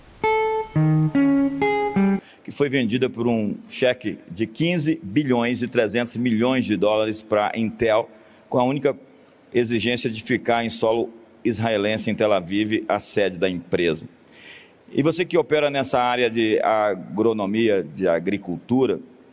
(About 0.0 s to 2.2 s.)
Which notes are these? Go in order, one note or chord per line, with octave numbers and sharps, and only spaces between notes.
A4
D#3
C#4
G#4
G3